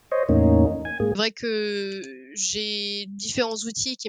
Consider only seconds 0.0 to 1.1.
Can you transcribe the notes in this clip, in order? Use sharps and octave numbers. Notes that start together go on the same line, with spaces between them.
C5 C#5 D#5
E2 A2 A#3 C#4 D#4
G#5
G#2 A#3 G#4